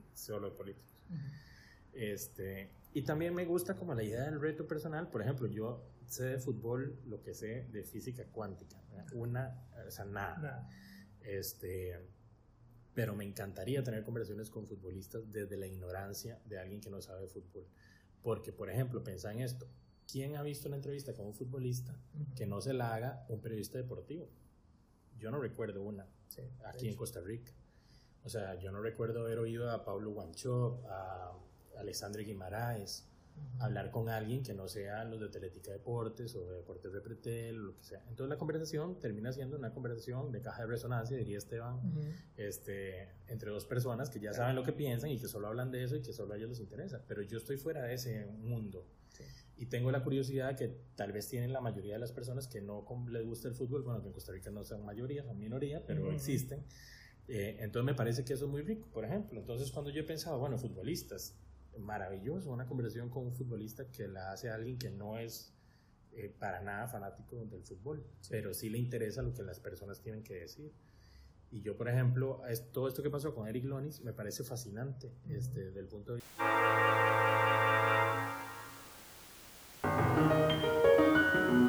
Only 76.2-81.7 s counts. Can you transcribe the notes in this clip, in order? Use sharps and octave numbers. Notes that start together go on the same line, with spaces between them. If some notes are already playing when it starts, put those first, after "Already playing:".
A2 C#4 A#4 C5 A#5 D6
G#1
E1
D#3
D#5
G7
A#4
C#5
D#4
F#6
F#3
B2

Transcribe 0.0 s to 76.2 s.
solo de políticos. Este, y también me gusta como la idea del reto personal, por ejemplo, yo sé de fútbol lo que sé de física cuántica, una, o sea, nada. Este, pero me encantaría tener conversaciones con futbolistas desde la ignorancia de alguien que no sabe de fútbol. Porque, por ejemplo, pensá en esto. ¿Quién ha visto una entrevista con un futbolista que no se la haga un periodista deportivo? Yo no recuerdo una aquí en Costa Rica. O sea, yo no recuerdo haber oído a Pablo Guanchop, a Alexandre Guimaraes, hablar con alguien que no sea los de Teletica Deportes o de Deportes de Pretel o lo que sea. Entonces la conversación termina siendo una conversación de caja de resonancia, diría Esteban, este, entre dos personas que ya saben lo que piensan y que solo hablan de eso y que solo a ellos les interesa. Pero yo estoy fuera de ese mundo. Y tengo la curiosidad que tal vez tienen la mayoría de las personas que no les gusta el fútbol, bueno, que en Costa Rica no son mayoría, son minoría, pero existen. Eh, entonces me parece que eso es muy rico, por ejemplo. Entonces cuando yo he pensado, bueno, futbolistas, maravilloso, una conversación con un futbolista que la hace alguien que no es eh, para nada fanático del fútbol, pero sí le interesa lo que las personas tienen que decir. Y yo, por ejemplo, todo esto que pasó con Eric Lonis me parece fascinante este, desde el punto de